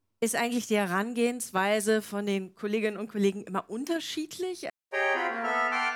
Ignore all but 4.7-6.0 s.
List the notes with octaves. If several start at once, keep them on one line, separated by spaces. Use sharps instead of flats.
G4 G#4 C#5 D#5 G5 A#5
C4 F4 F#4 B5
A#3
B3 A4 E5 F6
F#5 G5 A5 C6 D6 F6